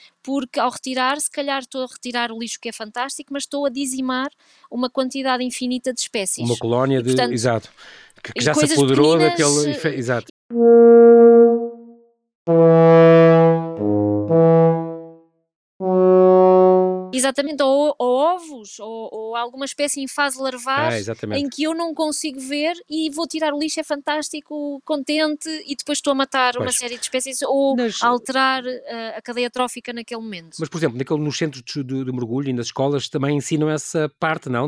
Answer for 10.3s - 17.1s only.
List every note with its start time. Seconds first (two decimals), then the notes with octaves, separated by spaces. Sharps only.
10.53 A#3
12.49 E3
13.78 G#2
14.29 E3
15.82 F#3